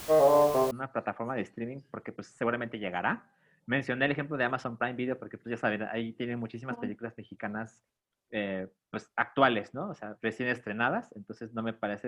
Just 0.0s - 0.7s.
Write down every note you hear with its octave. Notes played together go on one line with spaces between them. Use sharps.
D#3
C#3
D3
C3